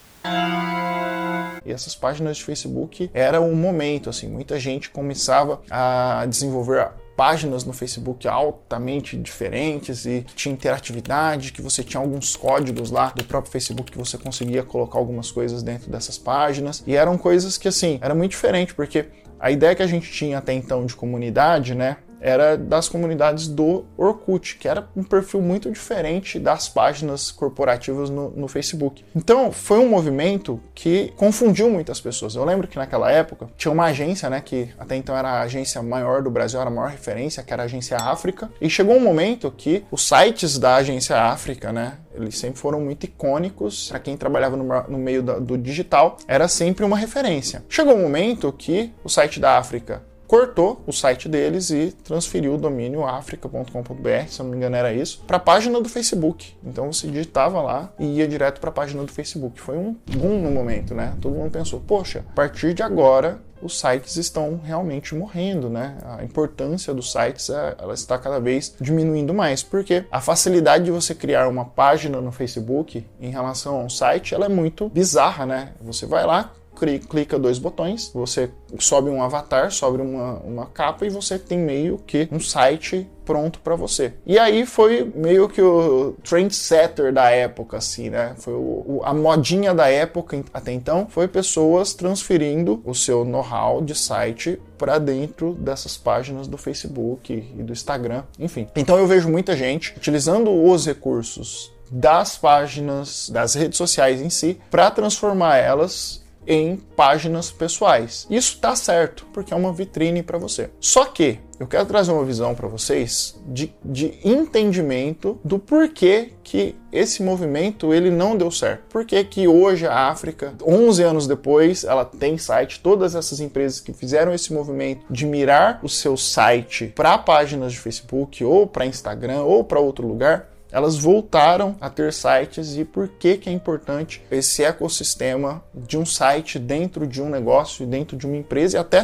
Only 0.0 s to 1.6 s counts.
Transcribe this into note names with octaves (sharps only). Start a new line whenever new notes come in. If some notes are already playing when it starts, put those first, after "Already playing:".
F3 E4 F5 F#5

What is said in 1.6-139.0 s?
E essas páginas de Facebook era um momento, assim, muita gente começava a desenvolver páginas no Facebook altamente diferentes e tinha interatividade, que você tinha alguns códigos lá do próprio Facebook que você conseguia colocar algumas coisas dentro dessas páginas. E eram coisas que assim, era muito diferente, porque a ideia que a gente tinha até então de comunidade, né, era das comunidades do Orkut, que era um perfil muito diferente das páginas corporativas no, no, Facebook. Então, foi um movimento que confundiu muitas pessoas. Eu lembro que naquela época tinha uma agência, né, que até então era a agência maior do Brasil, era a maior referência, que era a agência África, e chegou um momento que os sites da agência África, né, eles sempre foram muito icônicos para quem trabalhava no, no meio da, do digital, era sempre uma referência. Chegou um momento que o site da África cortou o site deles e transferiu o domínio africa.com.br, se não me engano era isso, para a página do Facebook. Então você digitava lá e ia direto para a página do Facebook. Foi um boom no momento, né? Todo mundo pensou, poxa, a partir de agora os sites estão realmente morrendo, né? A importância dos sites é, ela está cada vez diminuindo mais, porque a facilidade de você criar uma página no Facebook em relação a um site, ela é muito bizarra, né? Você vai lá, clica dois botões, você sobe um avatar, sobe uma, uma capa e você tem meio que um site pronto para você. E aí foi meio que o trendsetter da época, assim, né? Foi o, o, a modinha da época até então, foi pessoas transferindo o seu know-how de site para dentro dessas páginas do Facebook e do Instagram, enfim. Então eu vejo muita gente utilizando os recursos das páginas, das redes sociais em si, para transformar elas em páginas pessoais. Isso está certo, porque é uma vitrine para você. Só que eu quero trazer uma visão para vocês de, de, entendimento do porquê que esse movimento ele não deu certo. Por que hoje a África, 11 anos depois, ela tem site, todas essas empresas que fizeram esse movimento de mirar o seu site para páginas de Facebook ou para Instagram ou para outro lugar, elas voltaram a ter sites e por que, que é importante esse ecossistema de um site dentro de um negócio, dentro de uma empresa e até